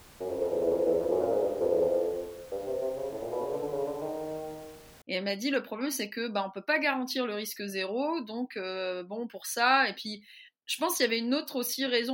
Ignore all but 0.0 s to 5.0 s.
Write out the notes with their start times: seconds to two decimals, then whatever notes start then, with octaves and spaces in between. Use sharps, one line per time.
0.20 F#2
0.30 F2
0.41 F2
0.51 E2
0.61 E2
0.71 F2
0.86 E2
1.01 F2
1.11 F#2
1.20 A#2
1.31 G#2
1.42 G2
1.61 F2
1.72 E2
1.82 F2
2.52 G2
2.67 C3
2.82 C3
2.97 C#3
3.12 A2
3.22 A#2
3.32 B2
3.41 C#3
3.52 D3
3.62 D3
3.72 C#3
3.87 D3
4.02 D#3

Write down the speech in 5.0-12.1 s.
Et elle m'a dit, le problème, c'est que, ben, on peut pas garantir le risque zéro, donc euh, bon, pour ça. Et puis, je pense qu'il y avait une autre aussi raison.